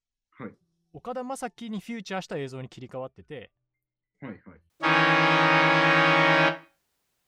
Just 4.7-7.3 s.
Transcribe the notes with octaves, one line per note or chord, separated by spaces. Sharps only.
D#3 E3 C#4 D#4 C#5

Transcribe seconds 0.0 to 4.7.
はい。岡田将生にフューチャーした映像に切り替わっててはいはい。